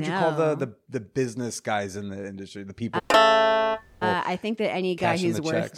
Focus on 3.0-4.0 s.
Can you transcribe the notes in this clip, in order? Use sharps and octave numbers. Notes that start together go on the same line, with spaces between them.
C#3 A3